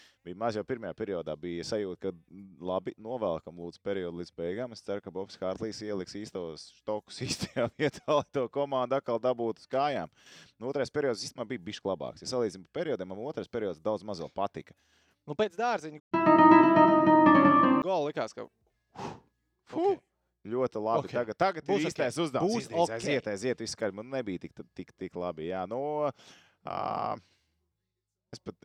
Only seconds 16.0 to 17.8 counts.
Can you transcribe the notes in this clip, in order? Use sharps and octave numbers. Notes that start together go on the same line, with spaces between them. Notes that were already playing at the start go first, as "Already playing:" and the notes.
E4
D#4
D#4
E4
E4
D#4
D#4
D#4
D4
C#4
D4
C4